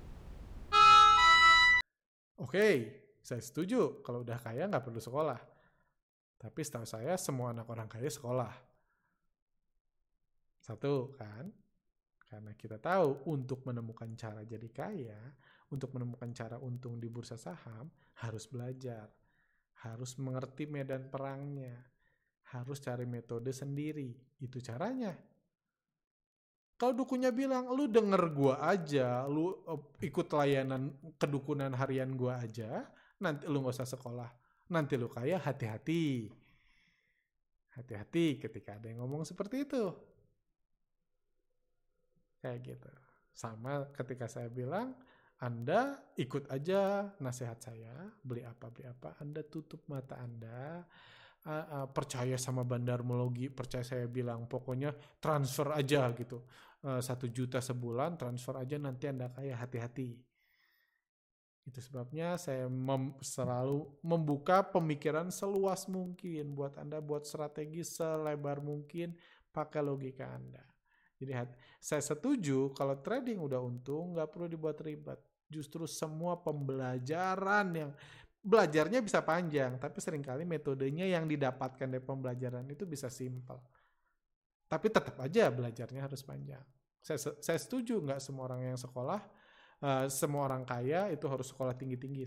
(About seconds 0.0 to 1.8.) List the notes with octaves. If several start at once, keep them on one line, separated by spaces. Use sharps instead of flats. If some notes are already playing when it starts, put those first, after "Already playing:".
G#4 E6
B5